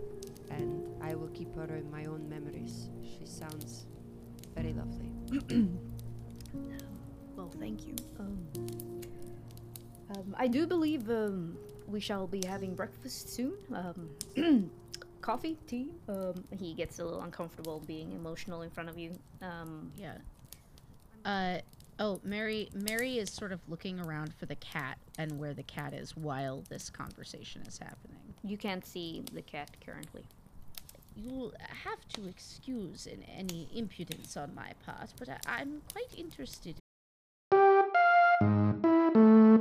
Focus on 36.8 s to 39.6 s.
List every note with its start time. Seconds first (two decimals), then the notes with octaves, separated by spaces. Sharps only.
37.52 G4
37.95 F5
38.41 G#2
38.84 E4
39.15 A3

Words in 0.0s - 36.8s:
and I will keep her in my own memories. She sounds very lovely. Well, thank you. Um, um, I do believe um, we shall be having breakfast soon. Um, coffee, tea. Um, he gets a little uncomfortable being emotional in front of you. Um, Yeah. Uh oh, Mary Mary is sort of looking around for the cat and where the cat is while this conversation is happening. you can't see the cat currently. You'll have to excuse in any impudence on my part, but I, I'm quite interested